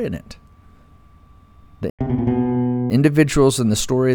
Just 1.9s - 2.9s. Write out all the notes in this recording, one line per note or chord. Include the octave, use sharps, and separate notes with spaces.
C3
B2
A#2
B2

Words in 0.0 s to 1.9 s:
in it. The